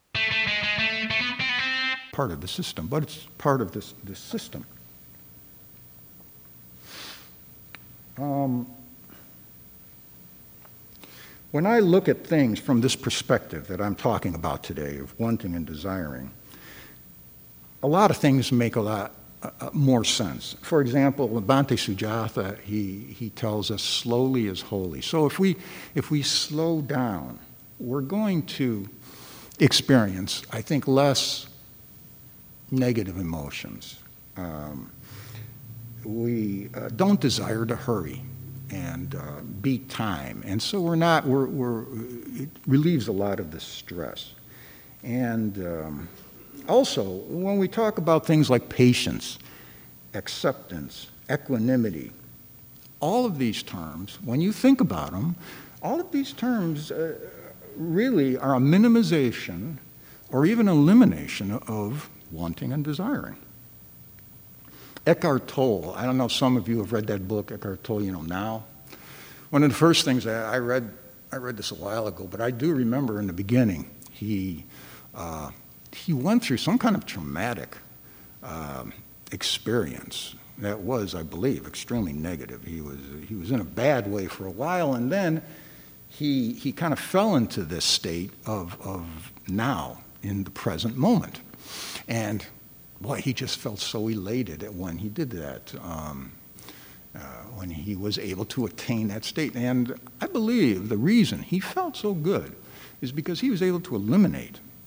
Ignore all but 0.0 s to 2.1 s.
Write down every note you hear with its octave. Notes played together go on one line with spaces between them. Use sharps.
A3
A3
G#3
G#3
A3
A3
B3
C4
B3
C4